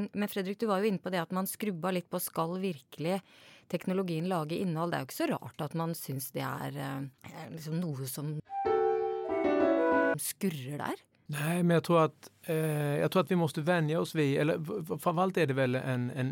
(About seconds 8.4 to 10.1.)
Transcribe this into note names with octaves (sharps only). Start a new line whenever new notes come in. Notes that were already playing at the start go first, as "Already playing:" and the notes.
G5
F#4 A4
E5
E4 G4 F#5
D4 F#4
C#4 E4 C#5
B4
C#4 E4